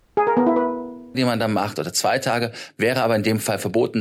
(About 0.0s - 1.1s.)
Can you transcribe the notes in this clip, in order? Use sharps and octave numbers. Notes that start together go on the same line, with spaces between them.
G#4
A#4
B3
E4
B4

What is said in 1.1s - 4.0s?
die man dann macht oder zwei Tage, wäre aber in dem Fall verboten.